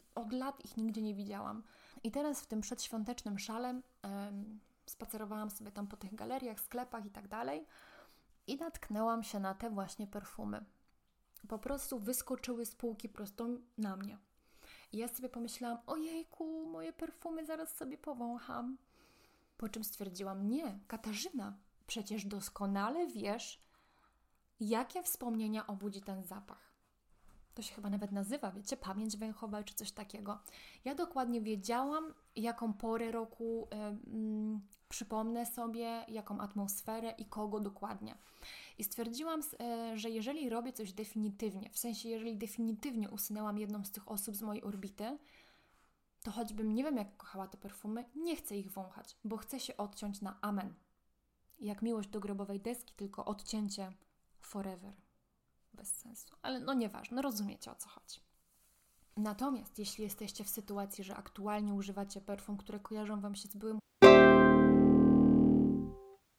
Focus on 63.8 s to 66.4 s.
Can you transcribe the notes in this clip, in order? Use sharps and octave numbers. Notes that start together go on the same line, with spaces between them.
D#1 G4 C5 E5